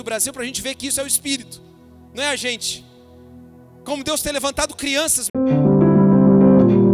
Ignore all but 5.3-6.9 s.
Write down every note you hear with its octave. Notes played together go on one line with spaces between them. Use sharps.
C4
D3
G3
E4
G3
C4
G3
C4
A#2
G3